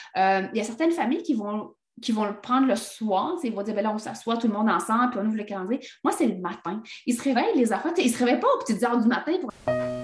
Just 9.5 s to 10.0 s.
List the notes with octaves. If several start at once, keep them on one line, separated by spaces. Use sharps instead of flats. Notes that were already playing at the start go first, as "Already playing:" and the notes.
B2 D#5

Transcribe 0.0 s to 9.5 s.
Euh, il y a certaines familles qui vont qui vont le prendre le soir. Ils vont dire, ben là, on s'assoit tout le monde ensemble, puis on ouvre le calendrier. Moi, c'est le matin. Ils se réveillent, les enfants, ils se réveillent pas aux petites heures du matin pour